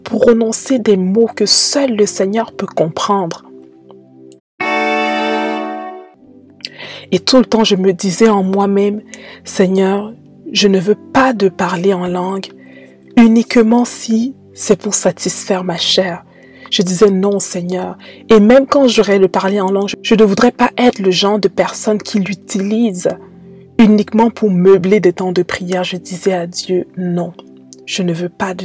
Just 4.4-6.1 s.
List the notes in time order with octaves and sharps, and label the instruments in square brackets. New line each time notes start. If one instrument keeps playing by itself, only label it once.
[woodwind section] A3 D#4 [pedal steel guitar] F#4 [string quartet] A4 D5